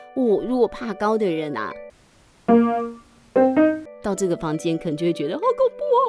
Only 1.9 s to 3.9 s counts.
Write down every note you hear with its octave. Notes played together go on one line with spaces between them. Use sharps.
A#3
C4
D#4